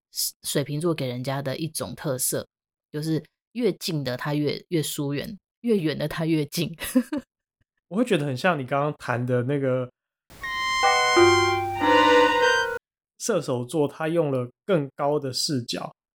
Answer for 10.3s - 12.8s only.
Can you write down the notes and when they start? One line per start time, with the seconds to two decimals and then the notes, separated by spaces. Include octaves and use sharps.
10.43 C6 A#6
10.83 B4 D#5 F#5 G5 D6 A#6
11.16 G2 F4 F#4 G5 F6
11.48 G5
11.81 D4 D#4 B4 C5 D5 A#5
12.42 A#4 F#6 G6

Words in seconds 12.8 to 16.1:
射手座，他用了更高的视角，